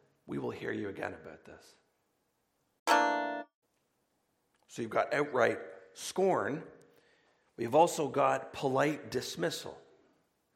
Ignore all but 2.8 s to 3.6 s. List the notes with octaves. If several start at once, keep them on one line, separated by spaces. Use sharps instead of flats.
E3 A3 A#3 D4